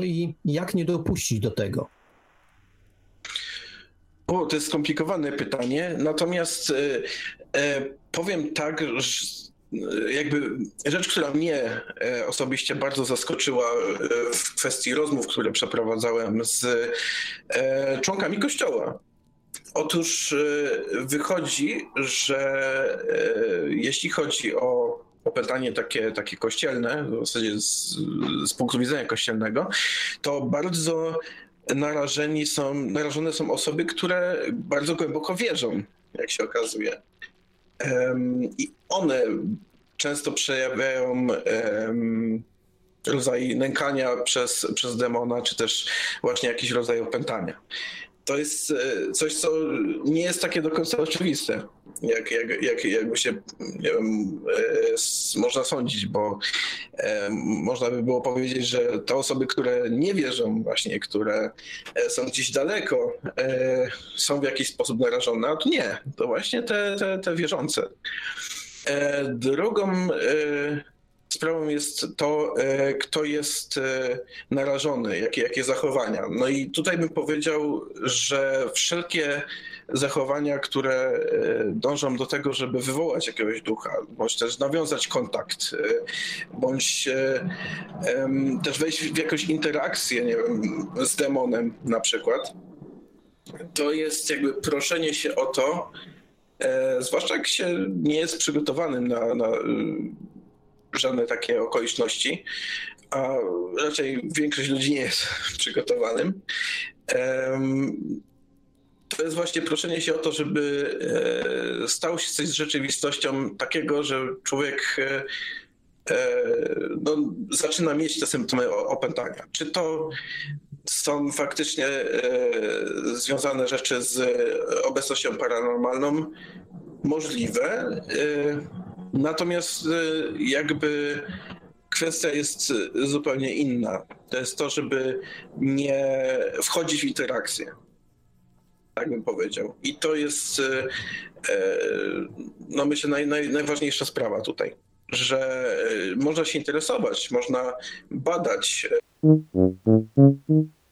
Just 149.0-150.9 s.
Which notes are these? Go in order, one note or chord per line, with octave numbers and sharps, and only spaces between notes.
D#3
F#2
A2
C#3
D#3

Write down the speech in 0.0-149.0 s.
i jak nie dopuścić do tego? O, to jest skomplikowane pytanie, natomiast e, e, powiem tak, że e, jakby rzecz, która mnie e, osobiście bardzo zaskoczyła e, w kwestii rozmów, które przeprowadzałem z członkami kościoła. Otóż wychodzi, że jeśli chodzi o opętanie takie, takie kościelne, w zasadzie z, z punktu widzenia kościelnego, to bardzo narażeni są, narażone są osoby, które bardzo głęboko wierzą, jak się okazuje. Um, I one często przejawiają um, rodzaj nękania przez, przez demona, czy też właśnie jakiś rodzaj opętania to jest e, coś, co nie jest takie do końca oczywiste, jak, jak, jak, jakby się, wiem, e, można sądzić, bo e, można by było powiedzieć, że te osoby, które nie wierzą właśnie, które są gdzieś daleko, są w jakiś sposób narażone, a to nie, to właśnie te, te, te wierzące. Drugą sprawą jest to, e, kto jest e, narażony, jakie, jakie zachowania. No i tutaj bym powiedział, że wszelkie zachowania, które e, dążą do tego, żeby wywołać jakiegoś ducha, bądź też nawiązać kontakt, bądź też wejść w jakąś interakcję, nie wiem, z demonem na przykład, to jest jakby proszenie się o to, zwłaszcza jak się nie jest przygotowanym na, na żadne takie okoliczności, a raczej większość ludzi nie jest przygotowanym. To jest właśnie proszenie się o to, żeby e, stało się coś z rzeczywistością takiego, że człowiek e, e, no, zaczyna mieć te symptomy opętania. Czy to są faktycznie związane rzeczy z obecnością paranormalną? Możliwe. Natomiast y, jakby kwestia jest zupełnie inna. To jest to, żeby nie wchodzić w interakcję. Tak bym powiedział. I to jest, y, y, no myślę, naj, naj, najważniejsza sprawa tutaj. Że można się interesować, można badać